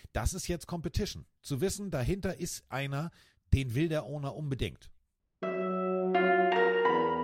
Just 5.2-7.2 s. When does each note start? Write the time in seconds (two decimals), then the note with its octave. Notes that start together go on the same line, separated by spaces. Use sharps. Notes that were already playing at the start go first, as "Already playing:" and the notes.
5.43 F#3 E5
6.14 F4
6.52 A#4 A#5
6.85 E2 B5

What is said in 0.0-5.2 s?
Das ist jetzt Competition. Zu wissen, dahinter ist einer, den will der Owner unbedingt